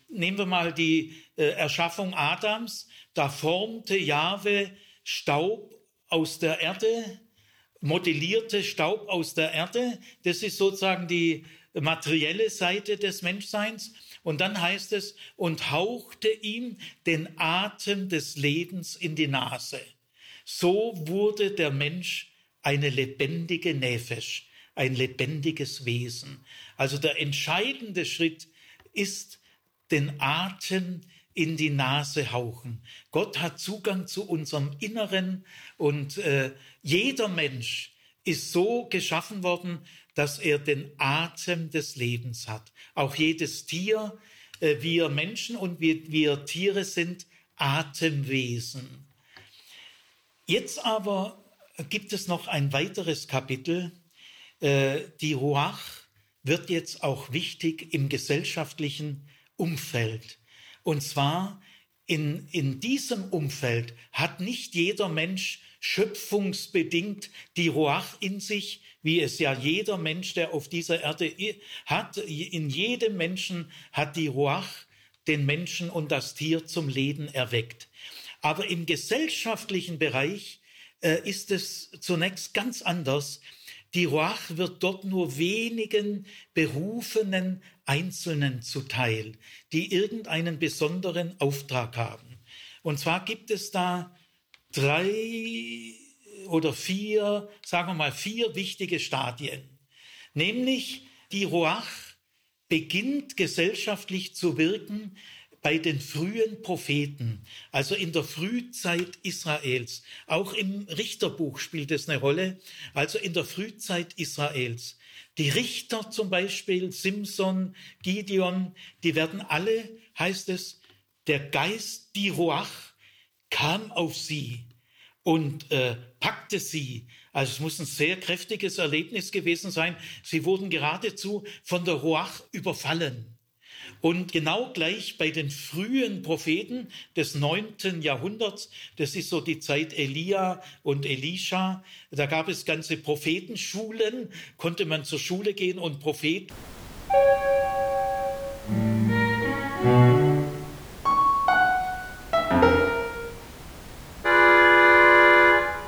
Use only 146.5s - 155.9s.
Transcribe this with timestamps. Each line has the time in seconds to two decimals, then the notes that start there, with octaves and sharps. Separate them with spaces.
147.10 C#5 G5
148.66 A2 G3
149.09 A#4
149.45 C#4
149.78 B2 F#4
150.09 D3
151.05 C#6
151.48 F#5
152.33 E5
152.51 F2
152.62 A#4
154.25 F4 G#4 B4 D5